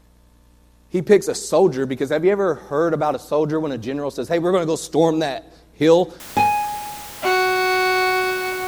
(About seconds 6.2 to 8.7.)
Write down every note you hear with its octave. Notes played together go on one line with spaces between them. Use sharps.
G#5
F#4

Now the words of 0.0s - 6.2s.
he picks a soldier because have you ever heard about a soldier when a general says, Hey, we're going to go storm that hill?